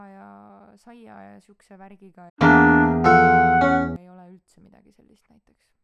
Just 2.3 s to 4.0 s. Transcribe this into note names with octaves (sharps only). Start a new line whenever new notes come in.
E2 A#3 D4
F3 A4 F#5
C#4